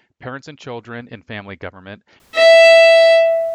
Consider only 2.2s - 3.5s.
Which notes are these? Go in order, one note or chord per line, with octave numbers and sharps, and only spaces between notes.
E5